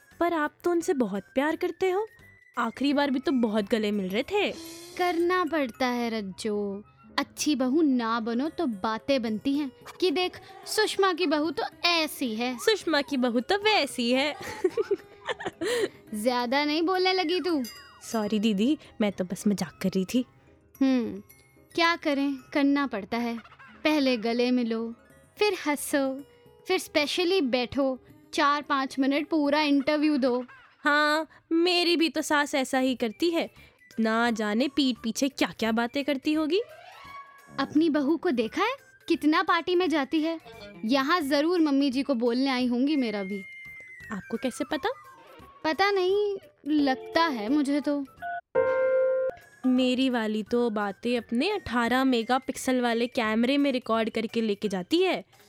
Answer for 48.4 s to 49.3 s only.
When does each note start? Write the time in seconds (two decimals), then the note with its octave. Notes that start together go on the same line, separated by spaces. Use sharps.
48.55 A#4 C5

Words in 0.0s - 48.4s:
पर आप तो उनसे बहुत प्यार करते हो। आखिरी बार भी तो बहुत गले मिल रहे थे। करना पड़ता है रज्जो। अच्छी बहू ना बनो तो बातें बनती हैं। कि देख सुषमा की बहू तो ऐसी है। सुषमा की बहू तो वैसी है। ज़्यादा नहीं बोलने लगी तू। सॉरी दीदी मैं तो बस मज़ाक कर रही थी। हम्म क्या करें? करना पड़ता है। पहले गले मिलो फिर हंसो। फिर स्पेशली बैठो चार पाँच मिनट पूरा इंटरव्यू दो। हाँ मेरी भी तो सास ऐसा ही करती है। ना जाने पीठ पीछे क्या क्या बातें करती होगी। अपनी बहू को देखा है? कितना पार्टी में जाती है? यहाँ ज़रूर मम्मी जी को बोलने आई होंगी मेरा भी। आपको कैसे पता? पता नहीं लगता है मुझे तो।